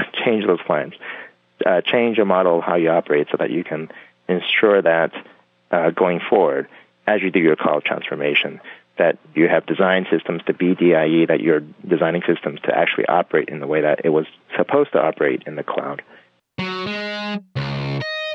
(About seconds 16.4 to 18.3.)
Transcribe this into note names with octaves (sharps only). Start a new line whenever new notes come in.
F#3
G#3
C#2
D#5